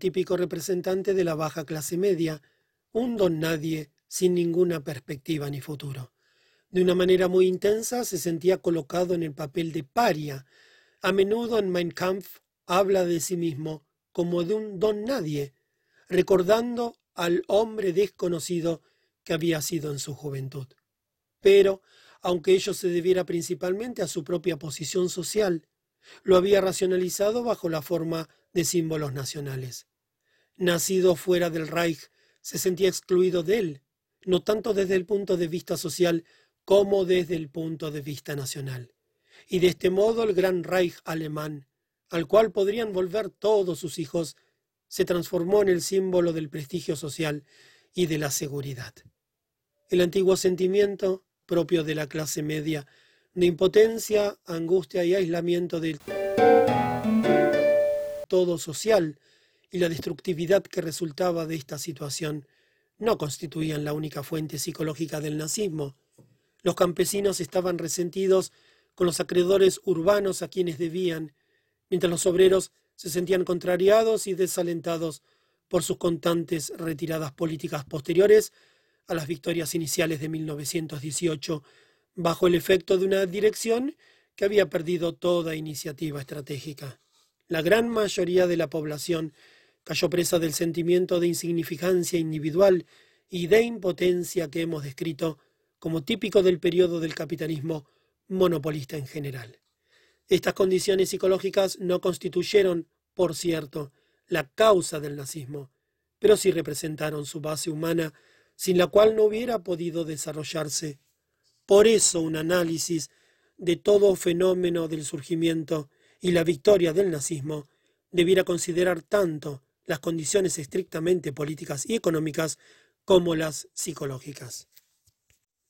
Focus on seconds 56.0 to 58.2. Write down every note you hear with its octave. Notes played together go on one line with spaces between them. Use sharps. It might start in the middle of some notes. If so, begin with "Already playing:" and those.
G4 D5
C4 D4 A#4 C5 F#5
E2 B2 B3 D#5 E5 G#5
A3
D3 D4 F4 F#4 D5 E5
D5